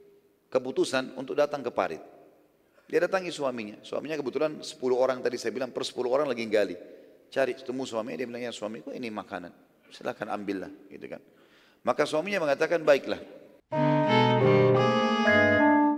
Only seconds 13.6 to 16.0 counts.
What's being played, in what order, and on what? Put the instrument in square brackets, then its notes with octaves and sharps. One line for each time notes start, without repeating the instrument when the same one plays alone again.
[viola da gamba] D3 B3 [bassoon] D#4
[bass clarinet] B2 [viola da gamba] G#3 B3 A4
[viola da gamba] G2 D#3 G3 [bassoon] C3 [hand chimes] G4
[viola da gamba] A3 A#3 G#4 [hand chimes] D6
[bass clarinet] G2 [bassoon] G#3 [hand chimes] E5 G#6 C7
[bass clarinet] D4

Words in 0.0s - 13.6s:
keputusan untuk datang ke parit. Dia datangi suaminya. Suaminya kebetulan 10 orang tadi saya bilang per 10 orang lagi gali. Cari ketemu suaminya dia bilang ya suamiku ini makanan. Silahkan ambillah gitu kan. Maka suaminya mengatakan baiklah.